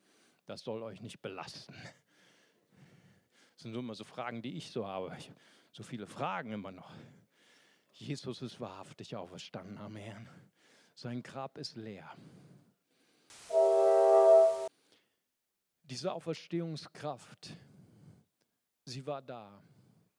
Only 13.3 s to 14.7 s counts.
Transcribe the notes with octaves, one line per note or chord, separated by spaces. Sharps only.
G4 A#4 C#5 E5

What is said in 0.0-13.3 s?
Das soll euch nicht belasten. Das sind immer so Fragen, die ich so habe. Ich habe so viele Fragen immer noch. Jesus ist wahrhaftig auferstanden am Herrn. Sein Grab ist leer.